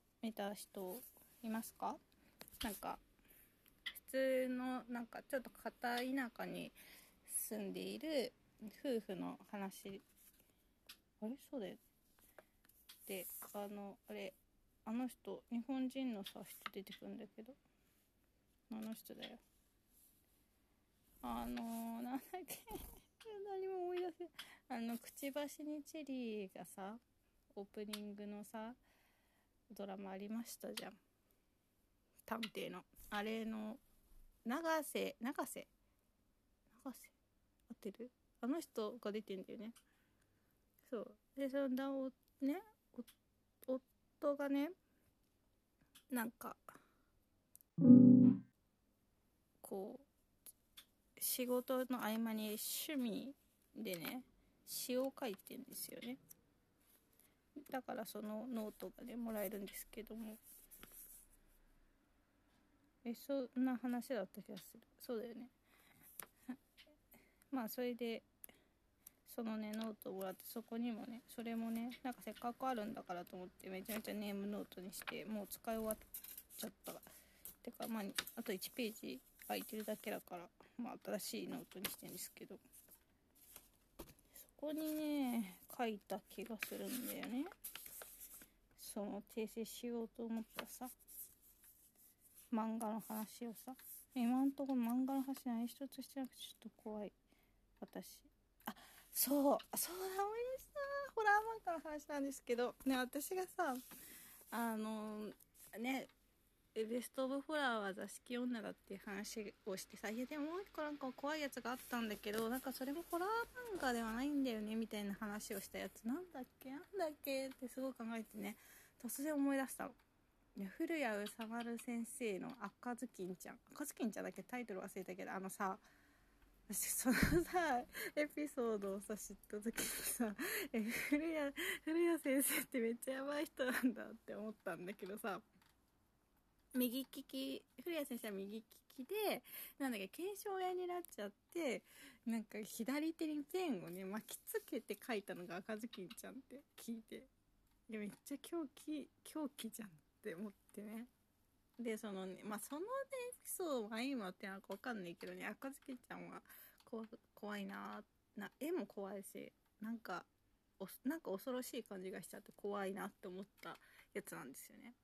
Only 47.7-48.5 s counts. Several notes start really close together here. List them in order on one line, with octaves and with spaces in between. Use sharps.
E3 C#4 B3 B2 G3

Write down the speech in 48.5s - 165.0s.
こう仕事の合間に趣味でね詩を書いてんですよね。だからそのノートがねもらえるんですけども。えそんな話だった気がする。そうだよね。まあそれでそのねノートをもらってそこにもねそれもねなんかせっかくあるんだからと思ってめちゃめちゃネームノートにしてもう使い終わっちゃった。てかまあ あと1ページ空いてるだけだからまあ新しいノートにしてるんですけど。そこにね書いた気がするんだよね。その訂正しようと思ったさ。漫画の話をさ。今んとこ漫画の話何一つしてなくてちょっと怖い。私。あそう。そうだ思い出した。ホラー漫画の話なんですけど。ね私がさあのねベスト・オブ・ホラーは座敷女だっていう話をしてさいやでももう一個なんか怖いやつがあったんだけどなんかそれもホラー漫画ではないんだよねみたいな話をしたやつなんだっけ？なんだっけ？ってすごい考えてね。突然思い出したの。古谷宇佐丸先生の赤ずきんちゃん。赤ずきんちゃんだけ？タイトル忘れたけどあのさ私そのさエピソードをさ知った時にさえ古谷古谷先生ってめっちゃやばい人なんだって思ったんだけどさ。右利き古谷先生は右利きでなんだっけ腱鞘炎になっちゃってなんか左手にペンをね巻きつけて書いたのが赤ずきんちゃんって聞いていやめっちゃ狂気狂気じゃんって思ってね。でそのねまあそのエピソードが今ってなんかわかんないけどね赤ずきんちゃんは怖いなな絵も怖いしなんかなんか恐ろしい感じがしちゃって怖いなって思ったやつなんですよね。